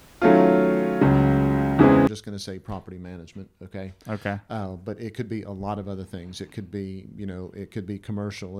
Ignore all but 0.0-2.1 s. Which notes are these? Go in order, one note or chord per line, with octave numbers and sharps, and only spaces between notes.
D#3 F#3 A3 C#4 F4
C#2 C#3 F#3
E2 C#3 E3 G#3 C4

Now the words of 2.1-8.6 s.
just gonna say property management, okay? Okay. Uh, but it could be a lot of other things. It could be, you know, it could be commercial.